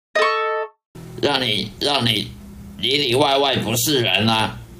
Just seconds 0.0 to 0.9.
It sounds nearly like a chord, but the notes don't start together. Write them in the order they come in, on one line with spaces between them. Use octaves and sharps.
D#5 A4 C#6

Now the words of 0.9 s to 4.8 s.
让你让你里里外外不是人啊，